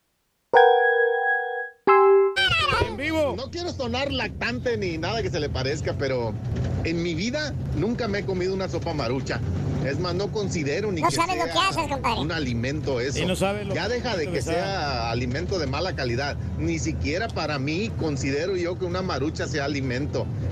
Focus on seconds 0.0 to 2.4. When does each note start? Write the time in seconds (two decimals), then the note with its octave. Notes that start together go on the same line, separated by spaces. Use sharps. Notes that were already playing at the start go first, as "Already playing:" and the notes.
0.54 A#4 B4 F#5 G5 G#6
1.87 G4 G#5 C6 E6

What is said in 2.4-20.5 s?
En vivo. No quiero sonar lactante ni nada que se le parezca, pero en mi vida nunca me he comido una sopa marucha. Es más, no considero ni No que sabes lo sea que haces, compadre. un alimento eso. Y no sabes lo ya deja de que sabe. sea alimento de mala calidad. Ni siquiera para mí considero yo que una marucha sea alimento.